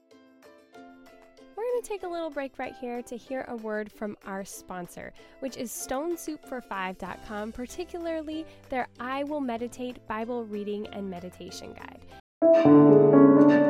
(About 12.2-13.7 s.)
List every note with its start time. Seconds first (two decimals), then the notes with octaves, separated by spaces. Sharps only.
12.42 E4
12.65 D3
12.89 G#3
13.13 C#4
13.37 D4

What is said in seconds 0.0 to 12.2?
We're going to take a little break right here to hear a word from our sponsor, which is StoneSoupFor5.com, particularly their I Will Meditate Bible Reading and Meditation Guide.